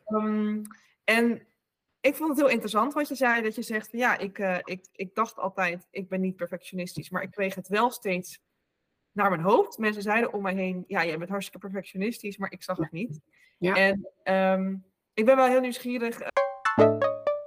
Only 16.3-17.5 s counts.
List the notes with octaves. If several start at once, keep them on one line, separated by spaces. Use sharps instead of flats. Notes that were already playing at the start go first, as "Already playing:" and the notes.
C#5 G5 C6
A5 C6 C#6 E6 F#6 A6
A2 D4 A4 D#5 E5
C#5 D#5
D5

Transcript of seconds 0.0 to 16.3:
Um, en ik vond het heel interessant wat je zei, dat je zegt, ja, ik, ik, ik dacht altijd, ik ben niet perfectionistisch, maar ik kreeg het wel steeds naar mijn hoofd. Mensen zeiden om mij heen, ja, jij bent hartstikke perfectionistisch, maar ik zag het niet. Ja. En um, ik ben wel heel nieuwsgierig.